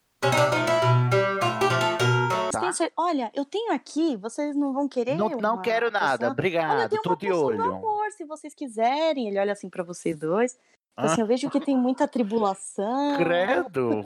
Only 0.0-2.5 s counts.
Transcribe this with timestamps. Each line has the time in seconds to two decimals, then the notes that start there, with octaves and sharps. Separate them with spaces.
0.23 C3 C#4
0.32 D#4
0.37 D4
0.52 F3 D#4
0.56 A3
0.67 E4
0.82 B2
1.12 G3
1.41 A2 F4
1.61 G4
1.70 F3 A3
1.81 A4
1.99 B2 A#4
2.30 F#3 A3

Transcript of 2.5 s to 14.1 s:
tá? têm Olha, eu tenho aqui, vocês não vão querer. Não, não quero nada. poção? Obrigado. Olha, tem Tô uma de poção do olho. amor, se vocês quiserem. Ele olha assim pra vocês dois. Ah. Assim, eu vejo que tem muita tribulação. Credo!